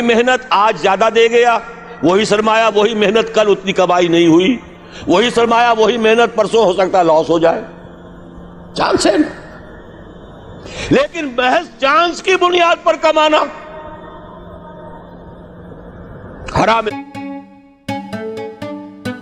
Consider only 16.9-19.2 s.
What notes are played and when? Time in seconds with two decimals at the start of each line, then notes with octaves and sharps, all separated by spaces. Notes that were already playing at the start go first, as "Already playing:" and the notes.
16.91 C#4
17.15 C#4
17.89 C#4
18.13 A3
18.37 C#4
18.62 D4
19.05 B3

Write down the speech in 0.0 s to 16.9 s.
محنت آج زیادہ دے گیا۔ وہی سرمایہ، وہی محنت کل اتنی کمائی نہیں ہوئی۔ وہی سرمایہ، وہی محنت پرسوں ہو سکتا ہے لاس ہو جائے۔ چانس ہے لیکن بحث چانس کی بنیاد پر کمانا حرام